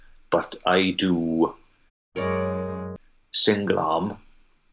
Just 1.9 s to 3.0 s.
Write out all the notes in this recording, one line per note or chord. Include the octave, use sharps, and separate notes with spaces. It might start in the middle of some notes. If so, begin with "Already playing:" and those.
F#2 G#3 A#4 C#5 D5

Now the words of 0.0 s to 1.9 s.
but I do